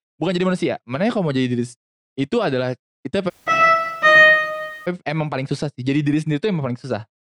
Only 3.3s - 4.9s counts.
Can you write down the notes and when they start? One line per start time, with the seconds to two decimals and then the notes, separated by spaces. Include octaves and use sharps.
3.48 E5
4.03 D#5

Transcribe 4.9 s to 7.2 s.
emang paling susah sih. Jadi diri sendiri itu emang paling susah.